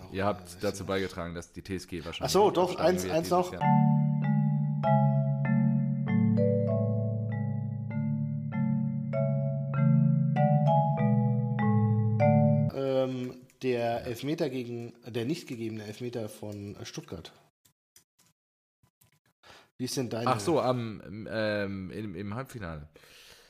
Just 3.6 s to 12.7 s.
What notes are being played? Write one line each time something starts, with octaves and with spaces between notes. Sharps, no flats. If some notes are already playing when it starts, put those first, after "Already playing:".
D3 F#3 A3 F#5 A5
D3 G#3
C#3 G#3 E5 G#5
C#3 F#3 A3
A2 F#3 A3
B4 D5
A2 G#3 C#5 E5
C#3 G#3
D3 A3
C#3 F#3 A3
C#3 G#3 C#5 E5
C#3 E3 A3
D3 G#3 D5 F#5
E5 G#5
B2 G#3
A2 G#3
D3 A3 D5 F#5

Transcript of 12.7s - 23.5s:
Ähm, der Elfmeter gegen, der nicht gegebene Elfmeter von Stuttgart. Wie ist denn deine? Ach so, am, ähm, im, im Halbfinale.